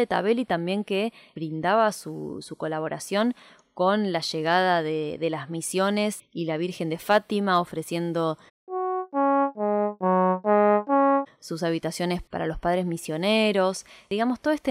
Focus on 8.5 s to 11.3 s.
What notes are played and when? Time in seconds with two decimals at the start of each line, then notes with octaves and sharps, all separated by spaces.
8.70 F#4
9.15 C#4
9.58 G#3
10.02 F#3
10.46 G#3
10.89 C#4